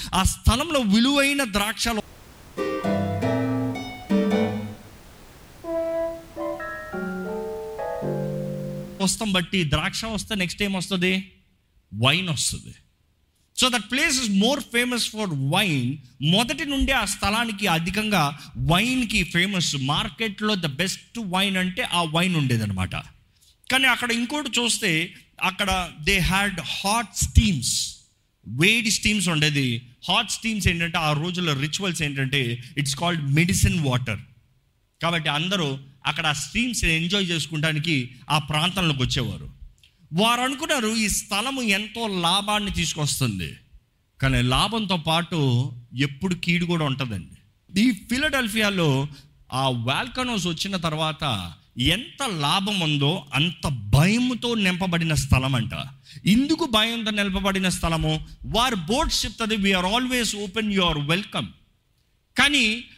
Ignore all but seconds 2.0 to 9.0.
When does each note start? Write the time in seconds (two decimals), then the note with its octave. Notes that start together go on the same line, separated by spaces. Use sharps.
2.57 D#4 F#4 G4 A#4 C5
2.84 G2 E3 B4 E5 F5
3.22 A#2 A#3 C4 A#4 E5 G#5
3.75 F#5
4.09 G3 A#3 D#4 A4
4.30 G#2 A3 B4 D5 F#5 G5
5.65 E4
6.36 E4 D5 E5 F#5 B5 C6
6.60 D#5 E6 G#6 A#6
6.92 F#3 G#3 F#4 G5 F6
7.24 A4 D#5 G5 A5
7.78 B4 C#5 D#5 E5 G#5 A5
8.02 D3 G3 B3 F4 C5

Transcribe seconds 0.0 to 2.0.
ఆ స్థలంలో విలువైన ద్రాక్షాలు